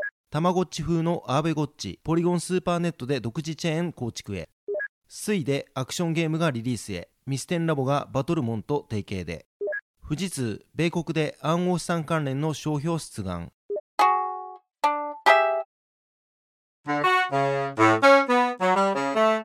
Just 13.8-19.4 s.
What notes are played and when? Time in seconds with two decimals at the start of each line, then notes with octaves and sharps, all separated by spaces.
13.99 F#4 G#4
14.84 D4
15.26 G4 G#4 A#4 E5
16.88 D3
17.04 F#4
17.32 C#3
17.79 A2
18.03 C#4
18.29 B3
18.61 F#3
18.76 G3
18.95 C#3
19.15 A3